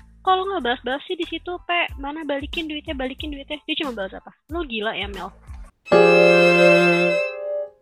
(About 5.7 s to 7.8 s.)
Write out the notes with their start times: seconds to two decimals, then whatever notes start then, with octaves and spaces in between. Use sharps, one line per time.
5.92 F3 G4 G#4 C5 D5 E6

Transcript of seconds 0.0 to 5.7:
Kalau nggak balas-balas sih di situ pe? Mana balikin duitnya? Balikin duitnya. Dia cuma balas apa? Lo gila ya Mel